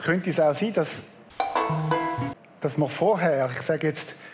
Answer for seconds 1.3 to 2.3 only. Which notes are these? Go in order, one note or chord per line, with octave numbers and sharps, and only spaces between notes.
G5
E3 A3 E4
D#3
E4 B4 E5 F5
B2 C#4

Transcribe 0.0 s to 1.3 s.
Könnte es auch sein, dass,